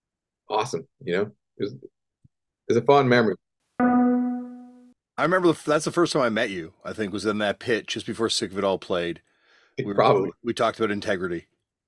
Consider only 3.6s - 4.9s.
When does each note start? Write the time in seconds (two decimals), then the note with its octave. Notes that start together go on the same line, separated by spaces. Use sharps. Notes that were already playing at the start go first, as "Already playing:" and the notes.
3.80 B3